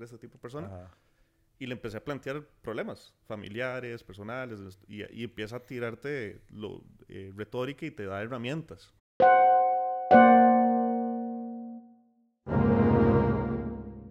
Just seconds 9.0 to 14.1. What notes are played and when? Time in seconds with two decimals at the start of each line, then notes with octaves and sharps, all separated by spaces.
9.20 C5 F#5
10.11 A#3 C5 D5 F#5
12.49 F1 C#2 G#2 A#3